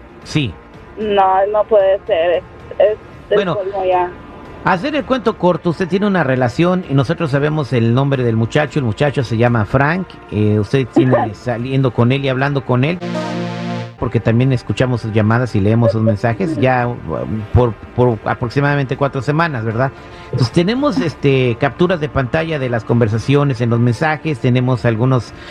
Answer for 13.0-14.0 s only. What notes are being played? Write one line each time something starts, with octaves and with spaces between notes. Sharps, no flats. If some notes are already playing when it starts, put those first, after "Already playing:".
Already playing: A#2 F3
D#4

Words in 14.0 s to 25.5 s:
porque también escuchamos sus llamadas y leemos sus mensajes ya um, por, por aproximadamente cuatro semanas, ¿verdad? Entonces tenemos este capturas de pantalla de las conversaciones en los mensajes, tenemos algunos